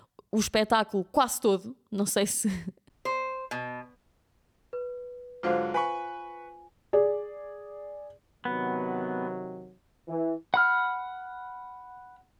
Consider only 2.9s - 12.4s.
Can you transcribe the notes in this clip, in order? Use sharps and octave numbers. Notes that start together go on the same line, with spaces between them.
C5
B2
B4
G#2 D3 F#3 F4 C5 F5
B4 G#5 B5 C#6
G#4 D5
C3 D#3 F#3 B3
E3
F#5 B5 F6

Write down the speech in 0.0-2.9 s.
o espetáculo quase todo. Não sei se